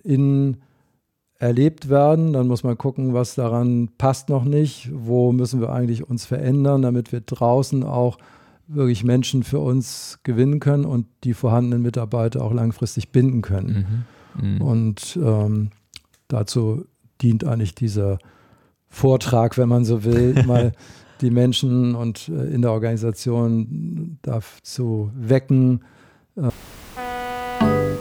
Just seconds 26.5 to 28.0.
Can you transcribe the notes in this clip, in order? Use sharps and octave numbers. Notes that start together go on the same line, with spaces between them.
B3
G1 G2 A3 G#4 B4 D#6